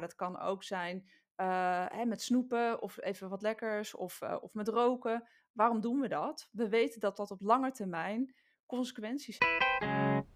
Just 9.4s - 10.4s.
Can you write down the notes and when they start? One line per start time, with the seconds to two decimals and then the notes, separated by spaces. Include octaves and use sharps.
9.42 E4 B4
9.60 B4 C5 G5
9.81 C#3 F#3 G#3 G#4